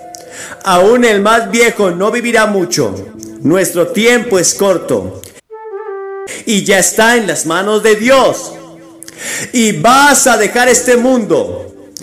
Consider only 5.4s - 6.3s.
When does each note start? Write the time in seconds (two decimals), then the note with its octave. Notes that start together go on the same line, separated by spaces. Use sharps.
5.50 A4
5.70 G4
5.78 A4
5.86 G4